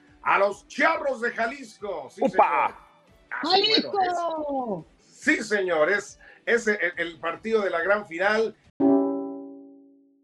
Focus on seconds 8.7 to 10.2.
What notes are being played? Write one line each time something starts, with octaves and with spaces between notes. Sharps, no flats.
C#4 E4 G4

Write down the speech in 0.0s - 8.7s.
a los charros de Jalisco. Sí, señor. Así, bueno, es- ¡Jalisco! Sí, señores. Es el, el partido de la gran final